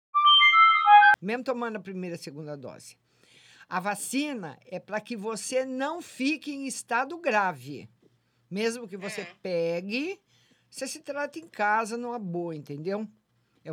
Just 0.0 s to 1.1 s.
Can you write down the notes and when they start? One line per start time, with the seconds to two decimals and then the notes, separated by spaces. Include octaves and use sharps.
0.14 D6
0.26 G7
0.40 C7
0.52 E6
0.74 D#6
0.86 G#5
1.01 G6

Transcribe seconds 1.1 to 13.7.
mesmo tomando a primeira e segunda dose. A vacina é para que você não fique em estado grave. Mesmo que você é. pegue, você se trata em casa numa boa, entendeu? É